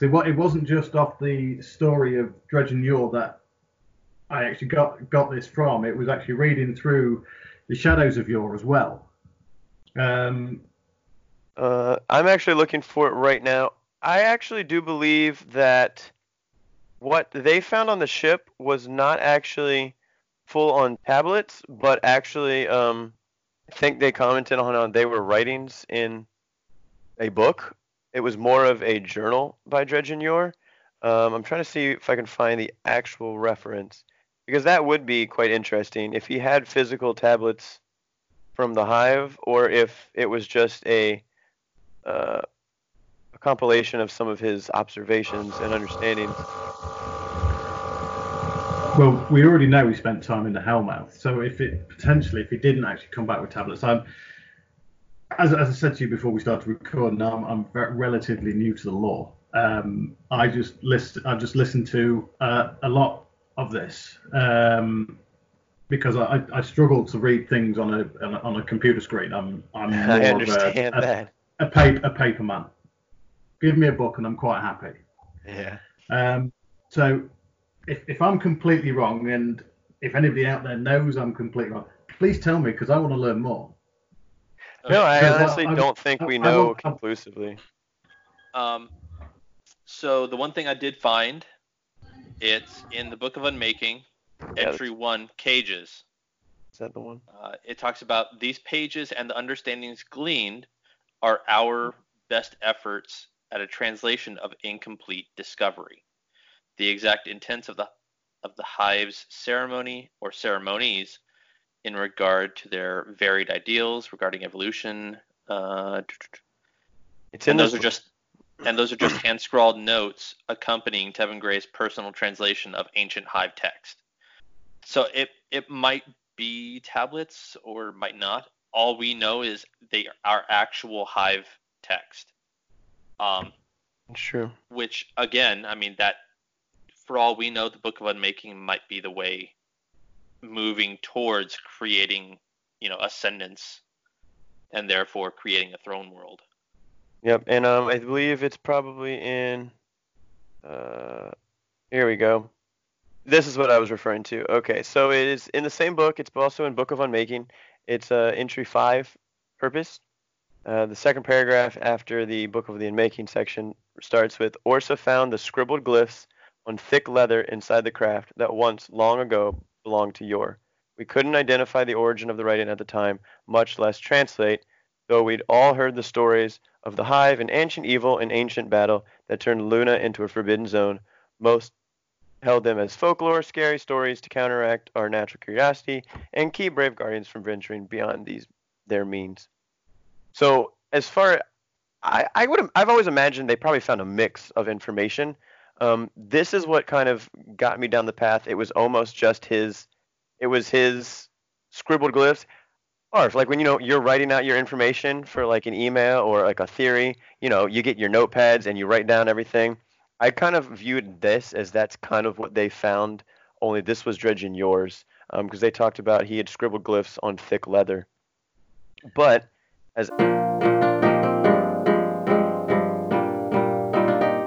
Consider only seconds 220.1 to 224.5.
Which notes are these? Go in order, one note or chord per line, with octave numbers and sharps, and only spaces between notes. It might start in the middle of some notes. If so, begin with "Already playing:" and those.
Already playing: D4 F4
A#2 F3 A#3
A#2 F3 A#3
D4 F4
A#2 F3 A#3 D#4 G4
C4
G2 F3 G#3 D4
G2 F3 G#3
G2 F3 G#3 C4
G2 F3 G#3
A#2 G3 A#3 D4
A#2 G3 A#3
A#2 G3 A#3 C4 D#4
D4 F4
D#4 G4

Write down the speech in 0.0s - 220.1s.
it, it wasn't just off the story of Dredgen Yor that I actually got got this from. It was actually reading through the Shadows of Yor as well. Um, Uh, I'm actually looking for it right now. I actually do believe that what they found on the ship was not actually full on tablets, but actually, um, I think they commented on how they were writings in a book. It was more of a journal by Dredgen Yor. Um, I'm trying to see if I can find the actual reference because that would be quite interesting if he had physical tablets from the hive or if it was just a uh, a compilation of some of his observations and understandings. well, we already know he spent time in the Hellmouth, so if it potentially if he didn't actually come back with tablets, I'm as, as I said to you before we started recording, I'm, I'm relatively new to the law. Um, I just list, I just listened to uh, a lot of this um, because I, I struggle to read things on a on a, computer screen. I'm I'm more I of understand a, a, that. a paper a paper man. Give me a book and I'm quite happy. Yeah. Um, so if, if I'm completely wrong and if anybody out there knows I'm completely wrong, please tell me because I want to learn more. No, I Because I- honestly I- don't think we know won't- conclusively. Um, so the one thing I did find, it's in the Book of Unmaking, Yeah, entry one, cages. Is that the one? Uh, it talks about these pages and the understandings gleaned are our best efforts at a translation of incomplete discovery. The exact intents of the of the hive's ceremony or ceremonies in regard to their varied ideals regarding evolution. Uh, It's and those are just and those are just hand scrawled notes accompanying Tevin Gray's personal translation of ancient hive text. So it it might be tablets or might not. All we know is they are actual hive text. Um, True. which again, I mean that for all we know, the Book of Unmaking might be the way moving towards creating, you know, ascendance and therefore creating a throne world. Yep, and um, I believe it's probably in. Uh, here we go. This is what I was referring to. Okay, so it is in the same book. It's also in Book of Unmaking. It's uh, entry five, purpose. Uh, the second paragraph after the Book of the Unmaking section starts with Orsa found the scribbled glyphs on thick leather inside the craft that once, long ago, belonged to Yor. We couldn't identify the origin of the writing at the time, much less translate, though we'd all heard the stories of the Hive, an ancient evil and ancient battle that turned Luna into a forbidden zone. Most held them as folklore, scary stories to counteract our natural curiosity and keep brave guardians from venturing beyond these their means. So as far I, I would I've always imagined they probably found a mix of information. Um, this is what kind of got me down the path. It was almost just his it was his scribbled glyphs. Or like when you know you're writing out your information for like an email or like a theory, you know, you get your notepads and you write down everything. I kind of viewed this as that's kind of what they found. Only this was Dredgen Yor's because they talked about he had scribbled glyphs on thick leather. But as